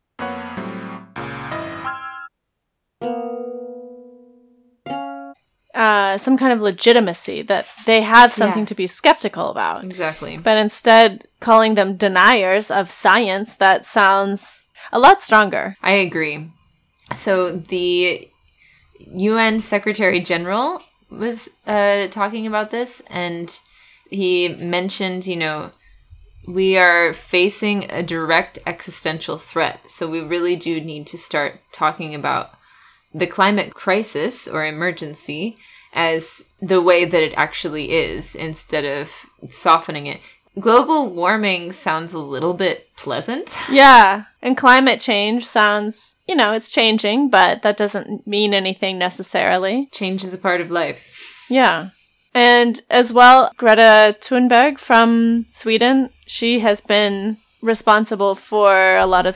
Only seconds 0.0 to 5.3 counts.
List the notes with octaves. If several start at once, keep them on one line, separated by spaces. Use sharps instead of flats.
F2 A#3 B3 B4 C#5 F#5
A2 F#3 G3 A3 C4
C#2 A#2 C#3
G#1 F#2 E4 D#5
G5 C6 E6 F6 G#6
A#3 B3
C#4 F5